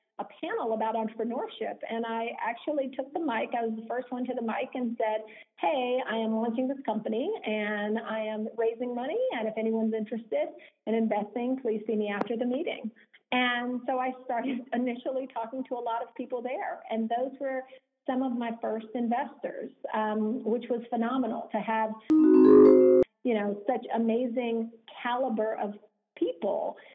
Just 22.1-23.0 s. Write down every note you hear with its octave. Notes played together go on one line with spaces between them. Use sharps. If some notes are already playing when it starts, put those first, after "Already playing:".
Already playing: D#4
C4 F#4
C4
G#4
F#4
F#4 C5
C4